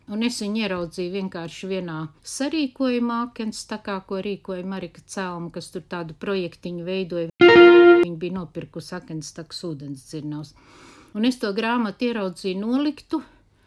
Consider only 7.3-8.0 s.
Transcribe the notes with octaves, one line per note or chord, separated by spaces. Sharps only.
F4
A#4
F4